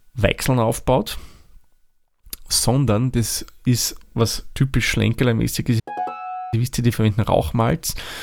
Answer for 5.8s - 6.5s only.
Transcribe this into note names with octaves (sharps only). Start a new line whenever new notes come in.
G#5
F#5
E6